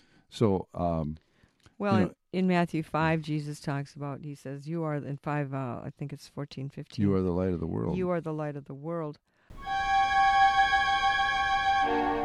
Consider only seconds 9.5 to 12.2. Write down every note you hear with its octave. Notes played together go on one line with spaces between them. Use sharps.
G5 C#6 G#6
A#3 D4 F#4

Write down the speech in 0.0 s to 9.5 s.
So, um, well, you know, in, Matthew five, Jesus talks about. He says, "You are in five. Uh, I think it's fourteen, fifteen. You are the light of the world. You are the light of the world."